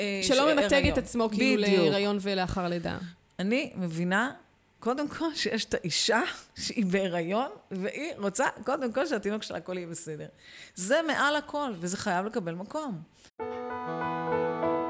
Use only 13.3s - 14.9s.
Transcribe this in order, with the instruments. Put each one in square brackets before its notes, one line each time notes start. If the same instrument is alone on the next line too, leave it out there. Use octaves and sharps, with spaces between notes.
[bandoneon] B3 [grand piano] A4
[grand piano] B4
[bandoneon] E3
[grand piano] B4
B4
[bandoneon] B3 [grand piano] A4
[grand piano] E4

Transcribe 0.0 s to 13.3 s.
אה, שלא ממתג. את עצמו כאילו. להיריון ולאחר לידה. אני מבינה, קודם כל, שיש את האישה שהיא בהיריון, והיא רוצה, קודם כל, שהתינוק שלה הכל יהיה בסדר. זה מעל הכל, וזה חייב לקבל מקום.